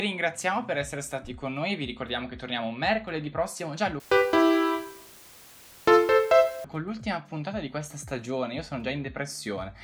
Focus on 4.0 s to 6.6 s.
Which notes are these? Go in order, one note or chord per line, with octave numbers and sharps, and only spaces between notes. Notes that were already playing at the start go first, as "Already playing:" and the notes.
G4 B4
E4 G4
F4 A4
A4 C5
C5 E5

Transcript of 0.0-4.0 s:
ringraziamo per essere stati con noi, vi ricordiamo che torniamo mercoledì prossimo, Giallo,